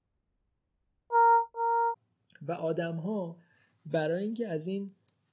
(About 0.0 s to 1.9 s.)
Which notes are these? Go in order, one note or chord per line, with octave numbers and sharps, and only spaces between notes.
A#4
A#4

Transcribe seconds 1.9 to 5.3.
و آدم ها برای اینکه از این